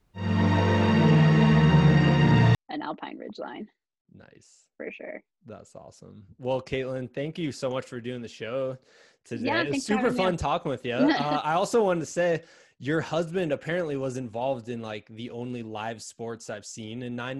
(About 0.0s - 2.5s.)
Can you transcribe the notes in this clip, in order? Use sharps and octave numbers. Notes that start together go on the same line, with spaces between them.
G2 F3 A3 A#5
D#2 D#3 A3
D#2 D3 F3
A#2 F3 A3 A5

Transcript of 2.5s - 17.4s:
an alpine ridge line Nice. For sure. That's awesome. Well, Caitlin, thank you so much for doing the show today. Yeah, it's thanks super fun talking with you. uh, I also wanted to say your husband apparently was involved in like the only live sports I've seen in nine